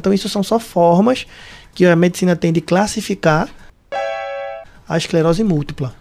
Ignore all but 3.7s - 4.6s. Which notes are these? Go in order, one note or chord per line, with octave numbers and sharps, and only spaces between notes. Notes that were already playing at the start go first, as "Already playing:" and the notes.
C#5 E5 G5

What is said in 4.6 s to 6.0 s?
a esclerose múltipla.